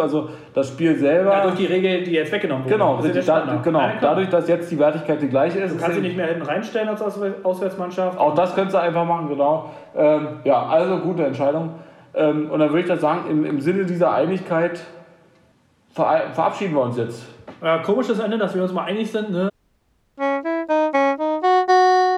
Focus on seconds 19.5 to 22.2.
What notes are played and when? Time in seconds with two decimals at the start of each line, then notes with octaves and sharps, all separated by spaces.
20.20 C#4
20.45 E4
20.69 D#4
20.94 C#4
21.19 D#4
21.43 F#4
21.68 F#4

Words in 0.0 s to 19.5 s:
Also das Spiel selber. Ja, durch die Regel, die jetzt weggenommen wurde. genau, ja richtig, da, genau. Ja, klar. dadurch, dass jetzt die Wertigkeit die gleiche ist. Du kannst sie nicht mehr hinten reinstellen als Auswär- Auswärtsmannschaft. Auch das könntest du einfach machen, genau. Ähm, ja, also gute Entscheidung. Ähm, und dann würde ich das sagen, im, im Sinne dieser Einigkeit ver verabschieden wir uns jetzt. Ja, komisches Ende, dass wir uns mal einig sind, ne?